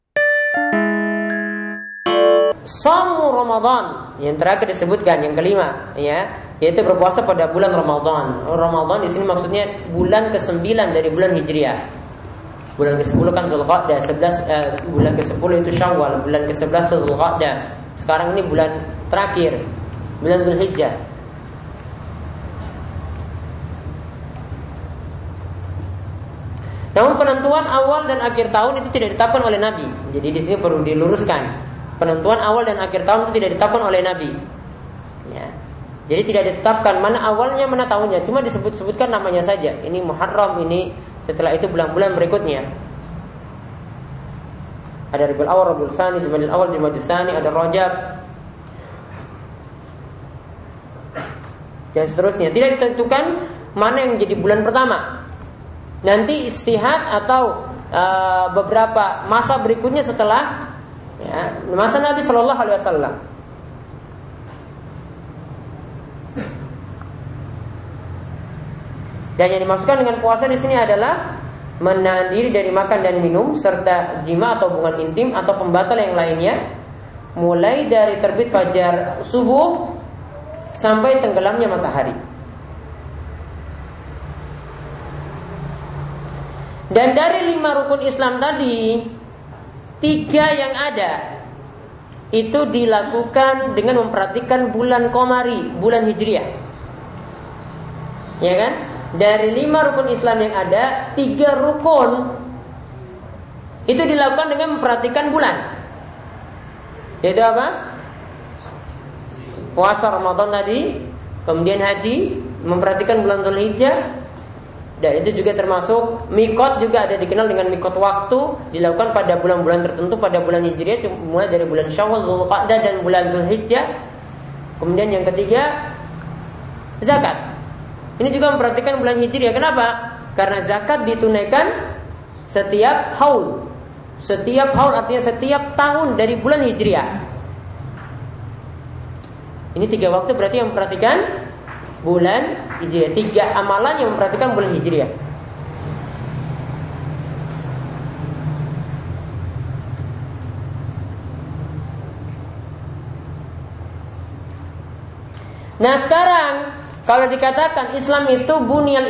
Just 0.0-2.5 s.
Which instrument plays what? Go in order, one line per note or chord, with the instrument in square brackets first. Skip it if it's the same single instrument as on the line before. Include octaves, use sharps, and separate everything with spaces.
[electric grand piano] D5 [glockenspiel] A6
[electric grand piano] D4 F5
G#3 E4 E5
[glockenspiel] G#6
[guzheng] G3 A3 [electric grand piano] F4 [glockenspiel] C#6 E6 F#7